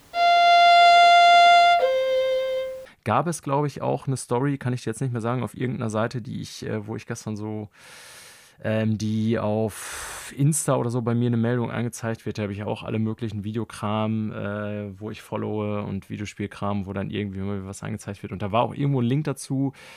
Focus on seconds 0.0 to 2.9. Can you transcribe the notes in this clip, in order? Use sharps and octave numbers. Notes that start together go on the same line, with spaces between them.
F5
C5